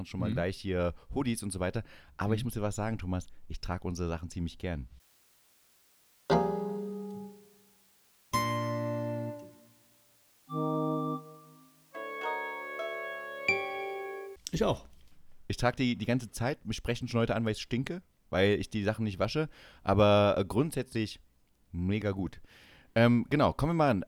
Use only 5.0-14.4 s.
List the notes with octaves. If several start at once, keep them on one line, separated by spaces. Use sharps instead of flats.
C3 F3 G3 A#3 G#4
A#2 D4 C6
D#3 C4 D6
D2 E4 C#5
F#4 A#4 D#5
E5
G4 D7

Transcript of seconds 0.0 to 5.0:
schon mal mhm. gleich hier Hoodies und so weiter. Aber ich mhm. muss dir was sagen, Thomas, ich trage unsere Sachen ziemlich gern.